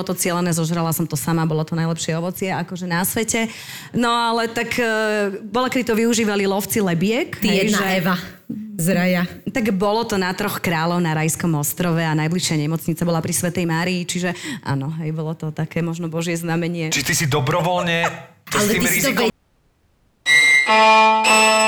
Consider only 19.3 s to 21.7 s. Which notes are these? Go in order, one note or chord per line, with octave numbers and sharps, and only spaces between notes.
B6 C7
A3
A3 E7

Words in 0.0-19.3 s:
to cielené, zožrala som to sama, bolo to najlepšie ovocie akože na svete. No ale tak e, bola, kedy to využívali lovci lebiek. Ty jedna Eva z raja. Tak bolo to na troch kráľov na Rajskom ostrove a najbližšia nemocnica bola pri Svetej Márii, čiže áno, hej, bolo to také možno božie znamenie. Či ty si dobrovoľne to Ale ty si to vedela?